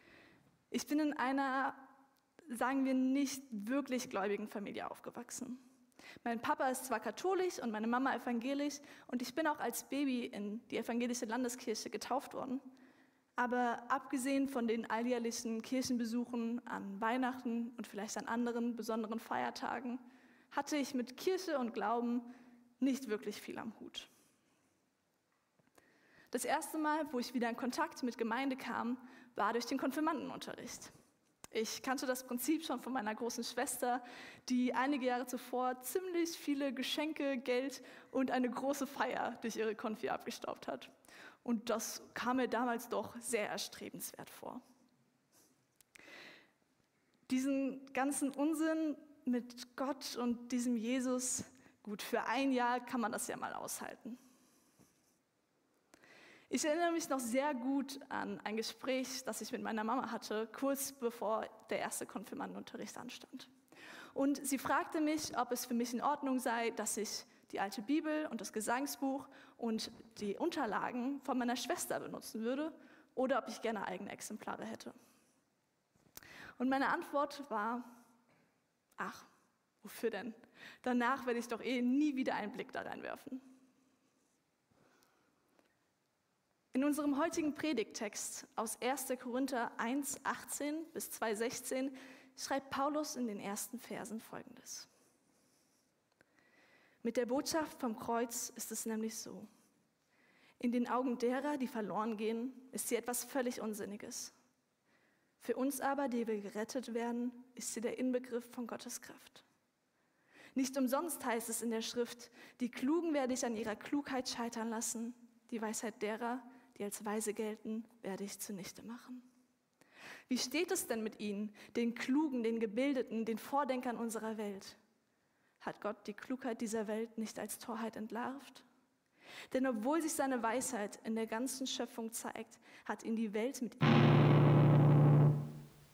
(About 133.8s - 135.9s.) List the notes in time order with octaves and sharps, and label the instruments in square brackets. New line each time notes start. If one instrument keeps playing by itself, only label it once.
[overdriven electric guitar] D2 A#2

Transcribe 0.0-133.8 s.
Ich bin in einer sagen wir, nicht wirklich gläubigen Familie aufgewachsen. Mein Papa ist zwar katholisch und meine Mama evangelisch und ich bin auch als Baby in die evangelische Landeskirche getauft worden. Aber abgesehen von den alljährlichen Kirchenbesuchen an Weihnachten und vielleicht an anderen besonderen Feiertagen, hatte ich mit Kirche und Glauben nicht wirklich viel am Hut. Das erste Mal, wo ich wieder in Kontakt mit Gemeinde kam, war durch den Konfirmandenunterricht. Ich kannte das Prinzip schon von meiner großen Schwester, die einige Jahre zuvor ziemlich viele Geschenke, Geld und eine große Feier durch ihre Konfi abgestaubt hat. Und das kam mir damals doch sehr erstrebenswert vor. Diesen ganzen Unsinn mit Gott und diesem Jesus, gut, für ein Jahr kann man das ja mal aushalten. Ich erinnere mich noch sehr gut an ein Gespräch, das ich mit meiner Mama hatte, kurz bevor der erste Konfirmandenunterricht anstand. Und sie fragte mich, ob es für mich in Ordnung sei, dass ich die alte Bibel und das Gesangsbuch und die Unterlagen von meiner Schwester benutzen würde oder ob ich gerne eigene Exemplare hätte. Und meine Antwort war, ach, wofür denn? Danach werde ich doch eh nie wieder einen Blick da reinwerfen. In unserem heutigen Predigttext aus 1. Korinther 1, 18 bis 2, 16 schreibt Paulus in den ersten Versen folgendes. Mit der Botschaft vom Kreuz ist es nämlich so. In den Augen derer, die verloren gehen, ist sie etwas völlig Unsinniges. Für uns aber, die wir gerettet werden, ist sie der Inbegriff von Gottes Kraft. Nicht umsonst heißt es in der Schrift, die Klugen werde ich an ihrer Klugheit scheitern lassen, die Weisheit derer, die als weise gelten, werde ich zunichte machen. Wie steht es denn mit ihnen, den Klugen, den Gebildeten, den Vordenkern unserer Welt? Hat Gott die Klugheit dieser Welt nicht als Torheit entlarvt? Denn obwohl sich seine Weisheit in der ganzen Schöpfung zeigt, hat ihn die Welt mit